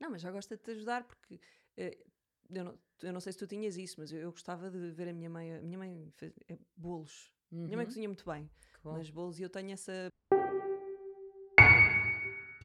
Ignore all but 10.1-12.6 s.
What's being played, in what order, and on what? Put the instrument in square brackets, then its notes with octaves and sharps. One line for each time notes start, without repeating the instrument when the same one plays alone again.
[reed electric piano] G4
[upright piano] C#7